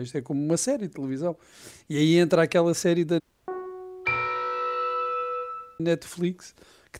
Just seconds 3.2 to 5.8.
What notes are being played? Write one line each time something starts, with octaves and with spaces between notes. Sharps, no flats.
F#4
B4 A#5 E6 D7